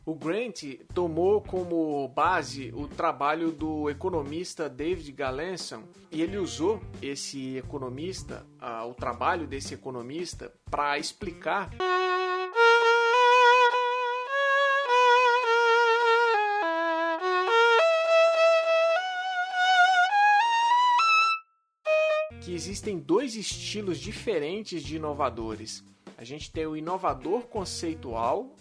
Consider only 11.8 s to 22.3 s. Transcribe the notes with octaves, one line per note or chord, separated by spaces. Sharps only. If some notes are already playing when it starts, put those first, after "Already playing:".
Already playing: F#4
A#4
A#4
B4
B4
C#5
B4
A#4
A#4
G#4
E4
F#4
A#4
E5
E5
E5
E5
F#5
F#5
G#5
A#5
B5
E6
D#5